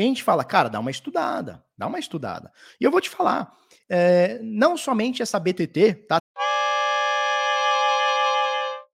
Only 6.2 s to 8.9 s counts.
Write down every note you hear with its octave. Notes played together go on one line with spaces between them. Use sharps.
C5 D5 G#5